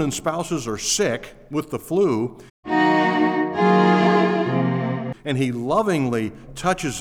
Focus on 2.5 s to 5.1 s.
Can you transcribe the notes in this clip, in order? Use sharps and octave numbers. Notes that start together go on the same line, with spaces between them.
D#3 F#3 A#3 D#4 F#4
D#3 F#3 A#3 F4 G#4
C3 F3 A#3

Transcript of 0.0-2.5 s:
and spouses are sick with the flu,